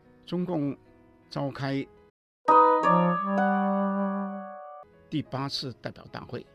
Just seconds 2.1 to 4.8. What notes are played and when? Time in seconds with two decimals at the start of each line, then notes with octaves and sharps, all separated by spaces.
2.48 D#4 B4 D#5
2.83 F3 C#5 D5
3.19 G3
3.37 F#5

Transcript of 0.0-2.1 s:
中共召开